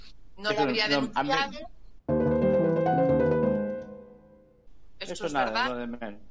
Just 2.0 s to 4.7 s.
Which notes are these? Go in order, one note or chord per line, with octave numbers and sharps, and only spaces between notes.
D#2 C5
B4
D#2
C5
G3 C5
C5
E3
B4
E3 C5
F#5
C#3
C5
D#2 C5
B4
D#2
B4
G#3 C5